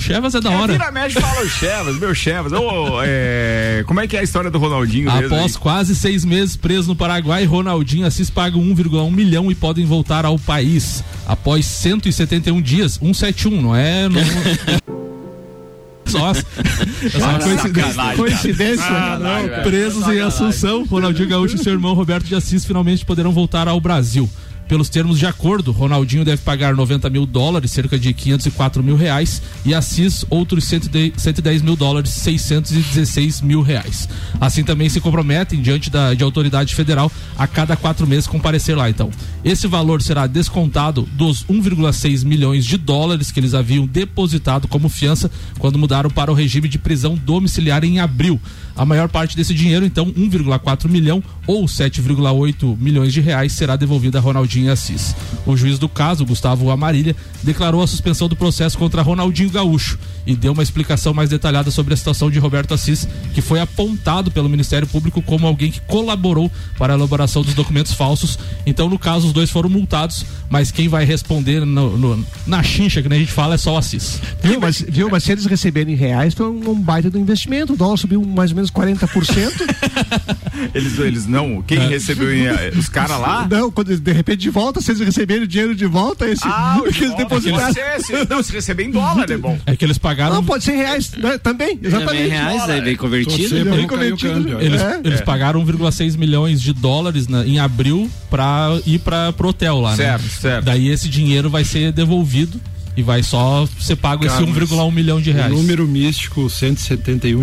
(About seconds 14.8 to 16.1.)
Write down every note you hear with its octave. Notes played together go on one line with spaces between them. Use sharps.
C3 F#3 C4 A4
C3 F#3 C4